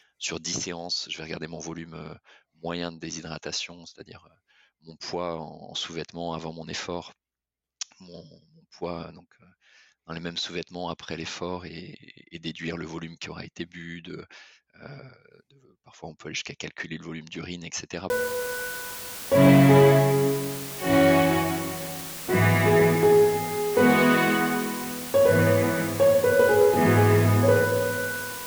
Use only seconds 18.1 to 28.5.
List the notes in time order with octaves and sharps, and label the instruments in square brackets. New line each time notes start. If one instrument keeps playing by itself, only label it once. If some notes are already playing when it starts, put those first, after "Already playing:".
Already playing: [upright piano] B4
[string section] C#3 F#3 E4 [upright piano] C#5
[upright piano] G#4
[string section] F#2 E3 C#4 F#4
[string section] G#2 E3 B3 [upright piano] F#4
[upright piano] G#4
G#4
[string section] E3 G#3 B3 F#4 [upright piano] B4
[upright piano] C#5
[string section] G#2 E3 B3 [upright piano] B4
[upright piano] C#5
B4
B4
G#4
[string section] G#2 E3 B3 [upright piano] G#4
[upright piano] F#4
G#4
C#5
B4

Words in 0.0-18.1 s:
sur 10 séances, je vais regarder mon volume euh, moyen de déshydratation, c'est-à-dire mon poids en, sous-vêtements avant mon effort, mon, poids donc dans les mêmes sous-vêtements après l'effort et, déduire le volume qui aura été bu, de, parfois on peut aller jusqu'à calculer le volume d'urine, etc.